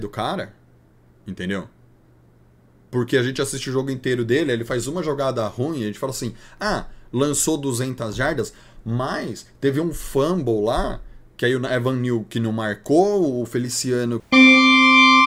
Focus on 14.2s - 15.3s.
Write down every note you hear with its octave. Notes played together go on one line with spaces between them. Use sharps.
C4 C6 D6